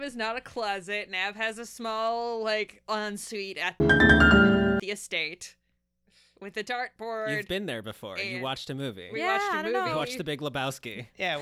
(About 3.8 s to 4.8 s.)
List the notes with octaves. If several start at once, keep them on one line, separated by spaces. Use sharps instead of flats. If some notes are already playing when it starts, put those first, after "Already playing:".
Already playing: D2 C#3 E3
G6
D2 C#3 E3 A6
G6
F6
A2 G3 F6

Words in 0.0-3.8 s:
is not a closet. Nav has a small, like, ensuite at